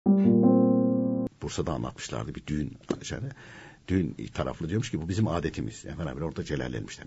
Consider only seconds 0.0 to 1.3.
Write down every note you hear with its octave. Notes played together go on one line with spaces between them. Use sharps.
G3
A#2
C4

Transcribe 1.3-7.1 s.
Bursa'da anlatmışlardı bir düğün. Yani, düğün taraflı diyormuş ki bu bizim adetimiz. Enver abiler orada celallenmişler.